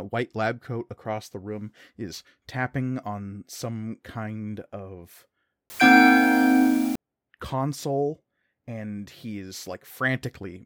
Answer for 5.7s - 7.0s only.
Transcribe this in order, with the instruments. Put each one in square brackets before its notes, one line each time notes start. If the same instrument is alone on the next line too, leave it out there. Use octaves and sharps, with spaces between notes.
[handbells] A#3 C4 D#4 F#5 G6 D7